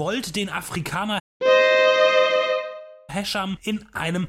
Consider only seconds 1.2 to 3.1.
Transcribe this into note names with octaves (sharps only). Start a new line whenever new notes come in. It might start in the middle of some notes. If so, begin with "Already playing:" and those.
C5 D#5